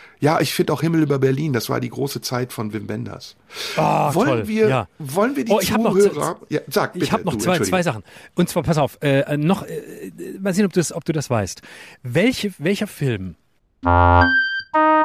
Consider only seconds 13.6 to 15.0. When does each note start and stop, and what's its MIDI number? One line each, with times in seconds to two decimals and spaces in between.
13.85 14.21 41
14.21 14.59 91
14.74 15.02 63